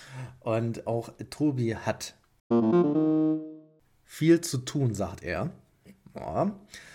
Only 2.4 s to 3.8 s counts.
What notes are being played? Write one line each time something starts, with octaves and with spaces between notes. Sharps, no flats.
A#2
A2
F3
D3
D#3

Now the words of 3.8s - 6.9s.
viel zu tun, sagt er. Ja.